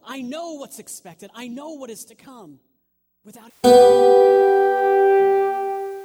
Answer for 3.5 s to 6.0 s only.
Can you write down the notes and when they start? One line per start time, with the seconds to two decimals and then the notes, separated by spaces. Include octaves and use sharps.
3.64 B3 G4